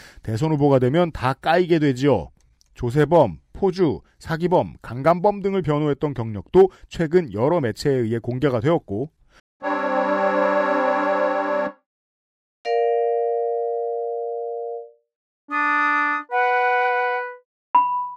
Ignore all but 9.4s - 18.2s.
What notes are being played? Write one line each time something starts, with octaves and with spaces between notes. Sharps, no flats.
G3 C4 D4 C#5
A#4 D5 F5
D4 D#6
B4 F#5
B5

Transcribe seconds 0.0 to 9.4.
대선 후보가 되면 다 까이게 되지요. 조세범, 포주, 사기범, 강간범 등을 변호했던 경력도 최근 여러 매체에 의해 공개가 되었고